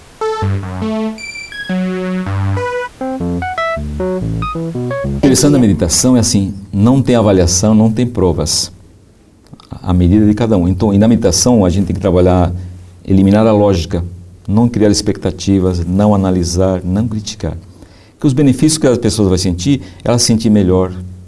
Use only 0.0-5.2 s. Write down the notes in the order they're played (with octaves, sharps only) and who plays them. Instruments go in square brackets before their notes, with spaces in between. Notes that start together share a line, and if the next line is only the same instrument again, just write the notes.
[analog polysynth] A4
G2
F#2
A3
D7
G#6
F#3
G2
B4
[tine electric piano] C4
F2
F#5
E5
D2
F#3
A1
D#6
E3
B2
C#5
C#2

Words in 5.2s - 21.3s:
O interessante da meditação é assim, não tem avaliação, não tem provas. A medida de cada um. Então, e na meditação a gente tem que trabalhar, eliminar a lógica, não criar expectativas, não analisar, não criticar. Que os benefícios que as pessoas vão sentir, ela se sentir melhor,